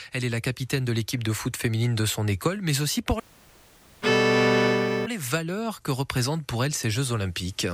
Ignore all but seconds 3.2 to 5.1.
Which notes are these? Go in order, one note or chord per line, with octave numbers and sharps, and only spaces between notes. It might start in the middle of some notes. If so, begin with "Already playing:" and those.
B2 G3 A4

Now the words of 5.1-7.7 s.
les valeurs que représentent pour elle ces Jeux olympiques.